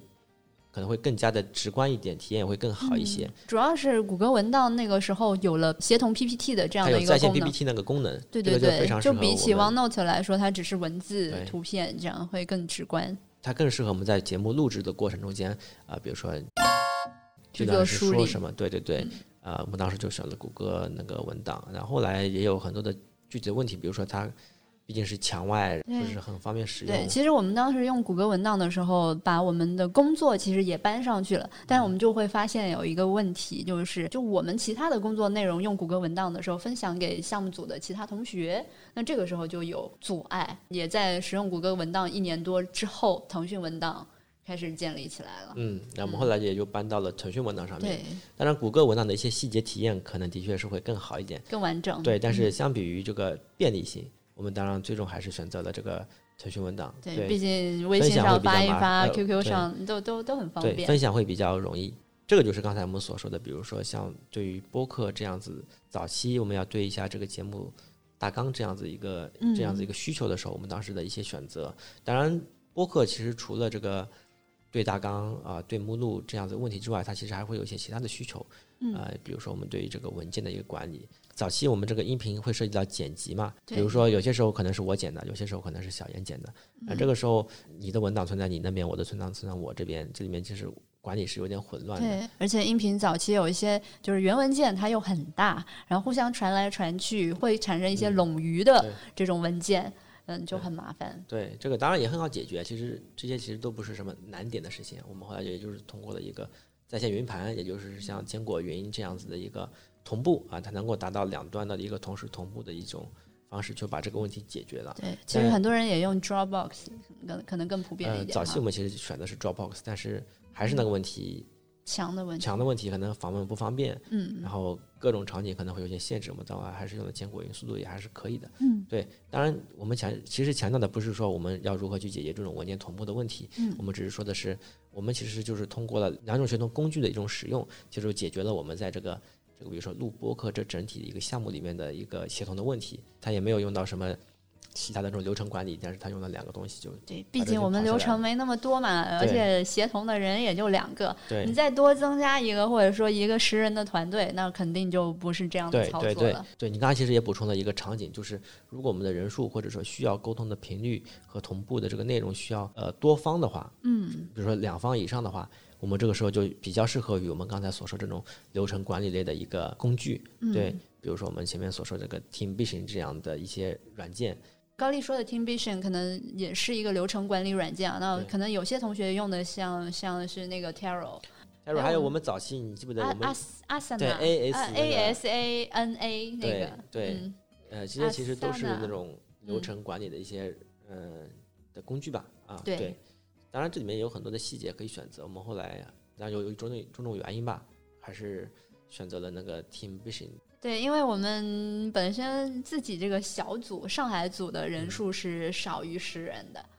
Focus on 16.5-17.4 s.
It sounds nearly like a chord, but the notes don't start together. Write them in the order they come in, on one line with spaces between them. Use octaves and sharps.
F5 A5 C6 C#5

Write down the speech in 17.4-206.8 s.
这段是说什么，对对对，啊，我们当时就选了谷歌那个文档，然后后来也有很多的具体的问题，比如说它。毕竟是墙外，就是很方便使用。对，其实我们当时用谷歌文档的时候，把我们的工作其实也搬上去了，但是我们就会发现有一个问题，就是就我们其他的工作内容用谷歌文档的时候，分享给项目组的其他同学，那这个时候就有阻碍。也在使用谷歌文档一年多之后，腾讯文档开始建立起来了。嗯，那我们后来也就搬到了腾讯文档上面。对，当然谷歌文档的一些细节体验可能的确是会更好一点，更完整。对，但是相比于这个便利性。我们当然最终还是选择了这个 腾讯文档，对，毕竟微信上发一发，QQ 上都都都很方便，分享会比较容易。这个就是刚才我们所说的，比如说像对于播客这样子，早期我们要对一下这个节目大纲这样子一个这样子一个需求的时候，我们当时的一些选择。当然，播客其实除了这个。对大纲啊，对目录这样子问题之外，它其实还会有一些其他的需求，呃，比如说我们对于这个文件的一个管理。早期我们这个音频会涉及到剪辑嘛，比如说有些时候可能是我剪的，有些时候可能是小严剪的，那这个时候你的文档存在你那边，我的存档存在我这边，这里面其实管理是有点混乱的。对，而且音频早期有一些就是原文件它又很大，然后互相传来传去，会产生一些冗余的这种文件。嗯，就很麻烦。对，这个当然也很好解决。其实这些其实都不是什么难点的事情。我们后来也就是通过了一个在线云盘，也就是像坚果云这样子的一个同步啊，它能够达到两端的一个同时同步的一种方式，就把这个问题解决了。对，其实很多人也用 Dropbox，可可能更普遍一点。早期我们其实选的是 Dropbox，但是 还是那个问题。强的问题，强的问题可能访问不方便，嗯，然后各种场景可能会有些限制，我们当然还是用的坚果云，速度也还是可以的，嗯，对。当然，我们强其实强调的不是说我们要如何去解决这种文件同步的问题，嗯，我们只是说的是，我们其实就是通过了两种协同工具的一种使用，就是解决了我们在这个这个比如说录播课这整体的一个项目里面的一个协同的问题，它也没有用到什么。其他的这种流程管理，但是他用了两个东西就对，毕竟我们流程没那么多嘛，而且协同的人也就两个，对，你再多增加一个或者说一个十人的团队，那肯定就不是这样的操作了。对你刚才其实也补充了一个场景，就是如果我们的人数或者说需要沟通的频率和同步的这个内容需要呃多方的话，嗯，比如说两方以上的话，我们这个时候就比较适合于我们刚才所说这种流程管理类的一个工具，对，比如说我们前面所说这个 Teamvision 这样的一些软件。高丽说的 Teamvision 可能也是一个流程管理软件啊，那可能有些同学用的像像是那个 Taro，Taro 还有我们早期你记不得？我们阿 阿森对 A S A S A N A 那个对 呃这些其实都是那种流程管理的一些嗯的工具吧啊对，当然这里面有很多的细节可以选择，我们后来然后有有种种种种原因吧，还是 选择了那个 Teamvision。对，因为我们本身自己这个小组上海组的人数是少于十人的，